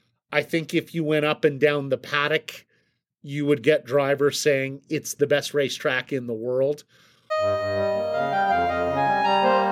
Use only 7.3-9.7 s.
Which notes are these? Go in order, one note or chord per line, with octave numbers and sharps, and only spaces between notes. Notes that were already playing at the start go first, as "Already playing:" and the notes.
Already playing: D#5
G2
G2
G3
A#3
C#3 F5
G3 G5
F2 F5
F2 D#5
C#3
G#5
G3
G3 A#5
A#3 C5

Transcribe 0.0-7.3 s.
I think if you went up and down the paddock, you would get drivers saying it's the best racetrack in the world.